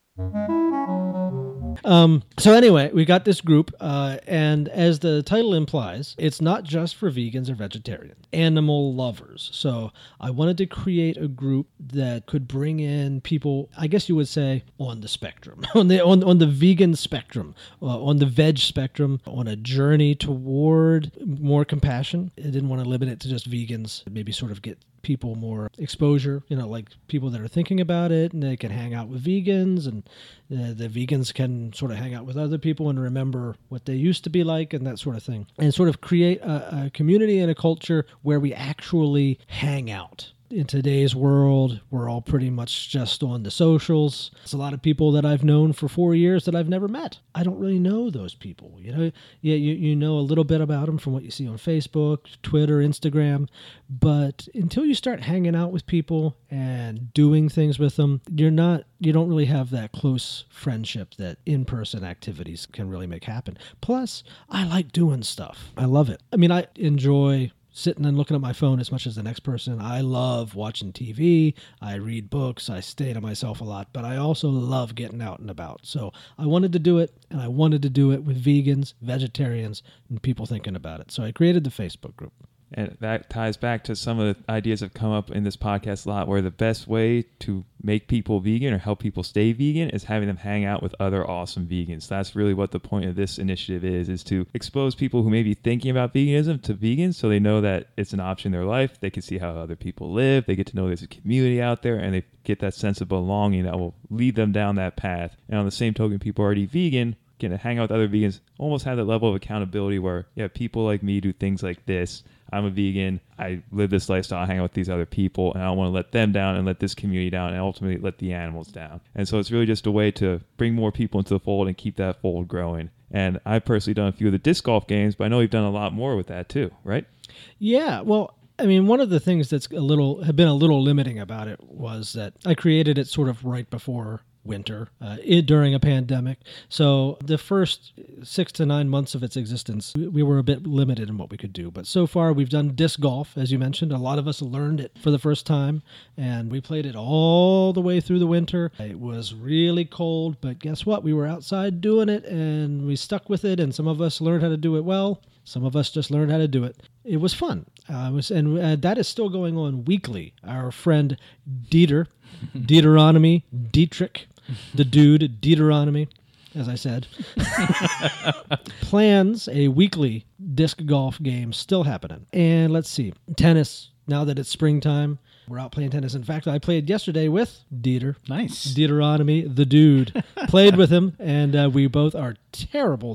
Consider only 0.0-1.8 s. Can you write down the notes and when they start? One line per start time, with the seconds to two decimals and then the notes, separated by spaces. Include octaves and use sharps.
0.18 F#2
0.33 G#3
0.49 E4
0.71 C#4
0.87 F#3
1.13 F#3
1.30 C3
1.59 D#2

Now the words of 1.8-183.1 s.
Um, so anyway, we got this group, uh, and as the title implies, it's not just for vegans or vegetarians, animal lovers. So I wanted to create a group that could bring in people, I guess you would say, on the spectrum, on the on, on the vegan spectrum, uh, on the veg spectrum, on a journey toward more compassion. I didn't want to limit it to just vegans. Maybe sort of get people more exposure you know like people that are thinking about it and they can hang out with vegans and uh, the vegans can sort of hang out with other people and remember what they used to be like and that sort of thing. And sort of create a, a community and a culture where we actually hang out in today's world, we're all pretty much just on the socials. It's a lot of people that I've known for four years that I've never met. I don't really know those people. You know, yeah, you, you know a little bit about them from what you see on Facebook, Twitter, Instagram, but until you start hanging out with people and doing things with them, you're not, you don't really have that close friendship that in-person activities can really make happen. Plus, I like doing stuff. I love it. I mean, I enjoy sitting and looking at my phone as much as the next person. I love watching TV. I read books. I stay to myself a lot, but I also love getting out and about. So I wanted to do it, and I wanted to do it with vegans, vegetarians, and people thinking about it. So I created the Facebook group. And that ties back to some of the ideas that have come up in this podcast a lot, where the best way to make people vegan or help people stay vegan is having them hang out with other awesome vegans. That's really what the point of this initiative is, is to expose people who may be thinking about veganism to vegans so they know that it's an option in their life. They can see how other people live. They get to know there's a community out there and they get that sense of belonging that will lead them down that path. And on the same token, people already vegan can hang out with other vegans, almost have that level of accountability where, yeah, people like me do things like this. I'm a vegan. I live this lifestyle. I hang out with these other people, and I don't want to let them down and let this community down, and ultimately let the animals down. And so it's really just a way to bring more people into the fold and keep that fold growing. And I've personally done a few of the disc golf games, but I know you've done a lot more with that too, right? Yeah, well, I mean, one of the things that's a little have been a little limiting about it was that I created it sort of right before winter uh, during a pandemic. So the first six to nine months of its existence, we- we were a bit limited in what we could do. But so far, we've done disc golf, as you mentioned. A lot of us learned it for the first time, and we played it all the way through the winter. It was really cold, but guess what? We were outside doing it, and we stuck with it. And some of us learned how to do it well. Some of us just learned how to do it. It was fun. Uh, it was, and uh, that is still going on weekly. Our friend Dieter, Deuteronomy, Dietrich, the dude, Deuteronomy, as I said, plans a weekly disc golf game still happening. And let's see, tennis. Now that it's springtime, we're out playing tennis. In fact, I played yesterday with Dieter. Nice. Deuteronomy, the dude, played with him, and uh, we both are terrible.